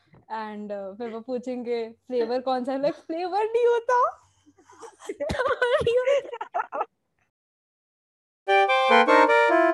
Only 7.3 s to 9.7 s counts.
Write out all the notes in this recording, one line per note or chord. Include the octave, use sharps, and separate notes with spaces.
G4 D5 G5
C5 G5 D6
A#3 A4 B4 G5 C6
D4 D#4 A#4 C5 C#6
A#4 D5
E4 F4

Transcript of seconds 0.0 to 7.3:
and फिर वो पूछेंगे फ्लेवर कौन सा? लाइक फ्लेवर नहीं होता।